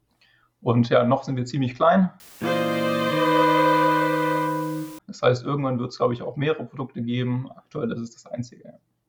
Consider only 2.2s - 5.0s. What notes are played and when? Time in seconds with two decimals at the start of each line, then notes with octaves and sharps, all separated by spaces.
2.42 A#2 E3 F4 C5 D5 D#5
3.11 D#3 B4